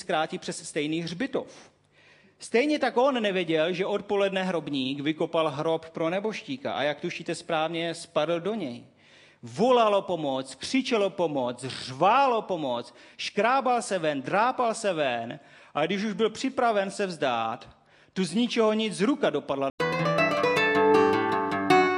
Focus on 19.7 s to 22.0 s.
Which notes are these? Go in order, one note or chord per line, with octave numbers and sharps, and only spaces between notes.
E2 B4
C5
E3
D5
G2 E5
D5
G2
B4
G2 A4
G2
A2 G4
A2
G2
G2
F#2 F#4